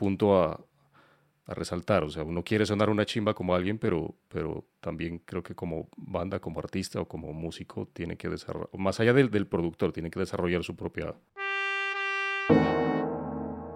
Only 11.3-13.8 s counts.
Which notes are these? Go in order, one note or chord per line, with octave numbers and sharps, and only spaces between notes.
G4
G4
E2 D#3 A3 C4 F#4